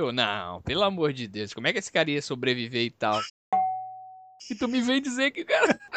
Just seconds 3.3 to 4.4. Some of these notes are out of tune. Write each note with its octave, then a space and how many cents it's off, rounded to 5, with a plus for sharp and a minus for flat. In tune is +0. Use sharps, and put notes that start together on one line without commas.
F#5 +25